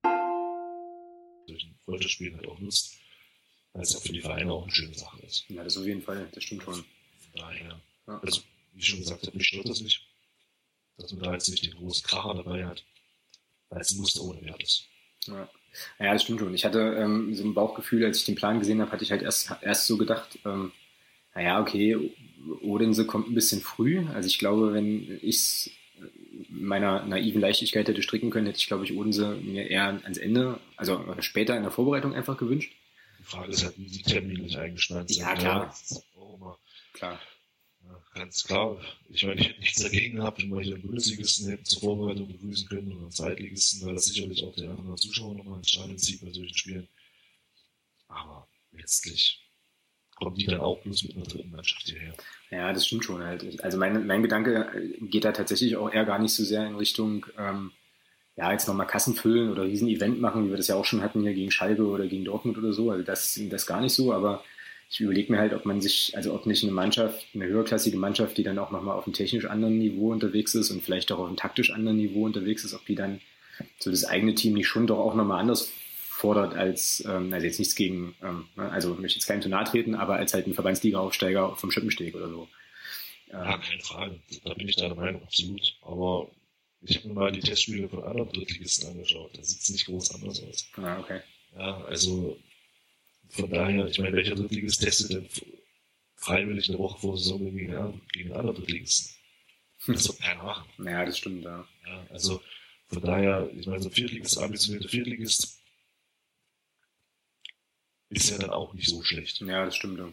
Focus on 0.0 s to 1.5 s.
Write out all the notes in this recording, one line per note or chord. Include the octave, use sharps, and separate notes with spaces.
F4 A5